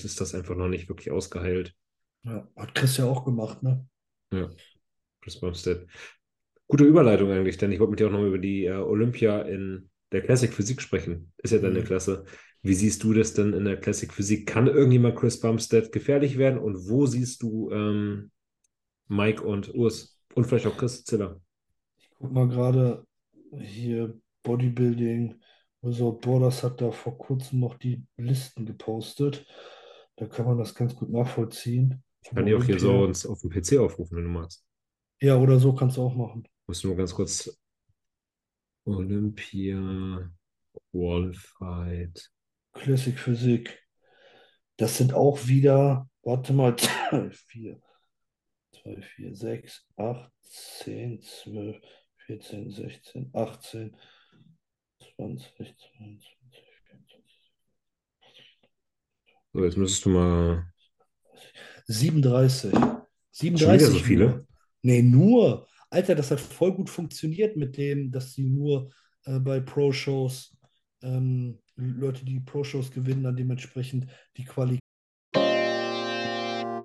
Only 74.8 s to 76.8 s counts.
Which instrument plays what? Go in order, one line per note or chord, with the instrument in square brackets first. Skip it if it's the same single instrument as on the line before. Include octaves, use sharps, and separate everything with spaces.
[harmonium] A#2 F4 G4 [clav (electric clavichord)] G3 C#4 C5 [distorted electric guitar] C4 [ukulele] D#5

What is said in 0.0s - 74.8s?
ist das einfach noch nicht wirklich ausgeheilt. Ja, hat Chris ja auch gemacht, ne? Ja, Chris Bumstead. Gute Überleitung eigentlich, denn ich wollte mit dir auch noch über die äh, Olympia in der Classic Physik sprechen. Ist ja deine Mhm. Klasse. Wie siehst du das denn in der Classic Physik? Kann irgendjemand Chris Bumstead gefährlich werden? Und wo siehst du ähm, Mike und Urs? Und vielleicht auch Chris Ziller? Ich guck mal gerade hier Bodybuilding. Also Borders hat da vor kurzem noch die Listen gepostet. Da kann man das ganz gut nachvollziehen. Ich kann die auch hier so uns auf dem PC aufrufen, wenn du magst. Ja, oder so kannst du auch machen. Musst du nur ganz kurz Olympia Qualified. Classic Physik. Das sind auch wieder, warte mal, 4, 2, 4, 6, 8, 10, 12, 14, 16, 18, 20, 22, 24. So, jetzt müsstest du mal. 37. Schon wieder so 37 viele? Nee, nur. Alter, das hat voll gut funktioniert mit dem, dass sie nur äh, bei Pro-Shows, ähm, Leute, die Pro-Shows gewinnen, dann dementsprechend die Quali